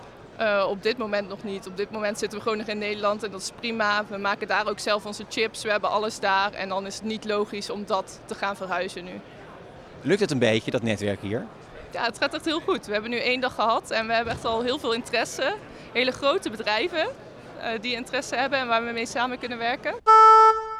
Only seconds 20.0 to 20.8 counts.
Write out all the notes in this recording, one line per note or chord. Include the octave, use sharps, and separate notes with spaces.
A4